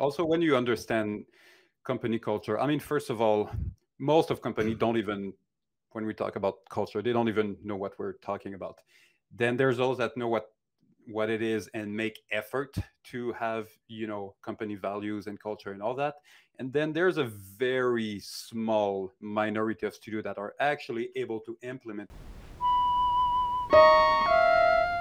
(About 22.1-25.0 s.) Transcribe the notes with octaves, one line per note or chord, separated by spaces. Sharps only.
B5
D#5 A#5 C#6
E5 F5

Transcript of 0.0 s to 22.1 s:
also when you understand company culture i mean first of all most of company don't even when we talk about culture they don't even know what we're talking about. Then there's those that know what what it is and make effort to have you know company values and culture and all that. And then there's a very small minority of studio that are actually able to implement